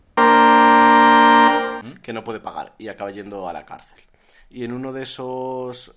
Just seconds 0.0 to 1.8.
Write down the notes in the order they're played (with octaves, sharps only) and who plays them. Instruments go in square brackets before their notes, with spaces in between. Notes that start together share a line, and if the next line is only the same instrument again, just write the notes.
[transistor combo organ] A#3 D4 A#4 C5 G5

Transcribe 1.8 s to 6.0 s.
que no puede pagar y acaba yendo a la cárcel. Y en uno de esos